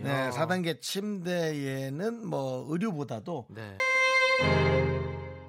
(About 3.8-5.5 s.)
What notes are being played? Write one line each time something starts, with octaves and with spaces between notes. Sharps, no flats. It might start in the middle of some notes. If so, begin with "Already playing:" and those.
Already playing: C5
F2 C3 D#3 G#3